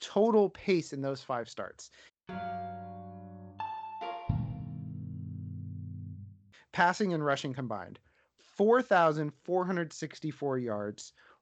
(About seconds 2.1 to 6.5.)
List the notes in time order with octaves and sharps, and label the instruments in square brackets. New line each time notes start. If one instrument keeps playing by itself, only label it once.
[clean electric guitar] G2 F#3 [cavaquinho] F5
[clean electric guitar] A5
[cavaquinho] F4 A#4 C#5
[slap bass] G2 B2 D#3 A3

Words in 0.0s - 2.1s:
total pace in those five starts,